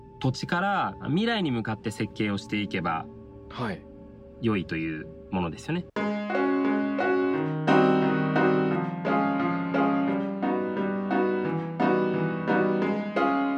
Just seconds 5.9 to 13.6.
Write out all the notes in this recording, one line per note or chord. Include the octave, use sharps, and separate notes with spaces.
G#3
C#4 F#4
G#3
C#4 F#4
D#3
G3 C4 D#4 F#4
D#3
G3 C4 D#4 F#4
F3
G#3 C#4 F4 G#4
F3
G#3 C#4 F4 G#4
G3
B3 D#4 F#4
G3
B3 D#4 F#4
E3
G3 B3 D#4 F#4
E3
G3 B3 D#4 F#4
G#3
C#4 F4 G#4